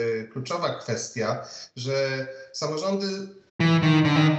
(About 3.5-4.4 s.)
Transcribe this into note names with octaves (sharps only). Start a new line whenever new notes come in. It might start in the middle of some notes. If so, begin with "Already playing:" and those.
E3
D#3
D3
D#3